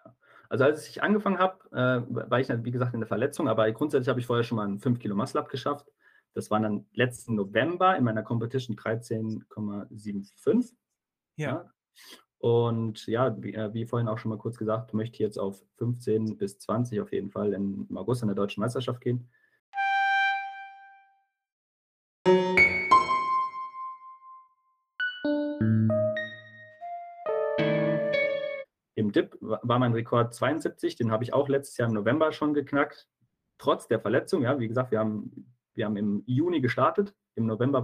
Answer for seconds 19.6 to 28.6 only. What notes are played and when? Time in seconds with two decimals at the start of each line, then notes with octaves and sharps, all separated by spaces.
19.76 G5
22.26 F#3
22.57 C#7
22.91 C6
25.00 F#6
25.25 D4
25.61 A2
25.90 D#5
26.17 A#6
26.81 F5
27.26 A4 D5 D#5
27.59 D#3 A3 E4
28.14 C#5